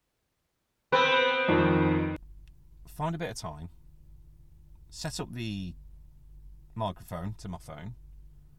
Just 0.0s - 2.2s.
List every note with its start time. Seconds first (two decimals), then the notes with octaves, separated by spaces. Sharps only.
0.92 B3 C4 B4
1.48 F2 D#3